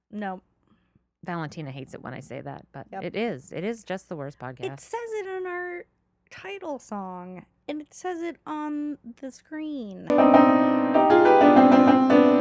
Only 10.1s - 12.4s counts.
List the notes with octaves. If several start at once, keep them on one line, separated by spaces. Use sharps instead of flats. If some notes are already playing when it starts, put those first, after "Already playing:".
Already playing: B3 D4
C4 D#4
C4 D#4
D#4 G4
F4 G#4
G4 B4
B3 D4
C4
C4
C4
B3 D4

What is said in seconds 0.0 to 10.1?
No, Valentina hates it when I say that, but Yep. it is. It is just the worst podcast. it says it in our title song and it says it on the screen.